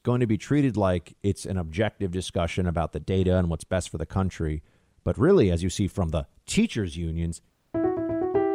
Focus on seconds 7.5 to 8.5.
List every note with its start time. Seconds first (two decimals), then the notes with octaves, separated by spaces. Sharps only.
7.74 E4
7.84 F#4
7.97 E4
8.09 E4
8.21 F#4
8.34 E4 G4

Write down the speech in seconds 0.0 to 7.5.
going to be treated like it's an objective discussion about the data and what's best for the country. But really, as you see from the teachers' unions,